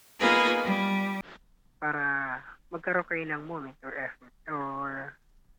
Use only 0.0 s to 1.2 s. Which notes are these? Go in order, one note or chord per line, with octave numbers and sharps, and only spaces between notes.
A#3 B3 D#4 F4 G#4 B4
G3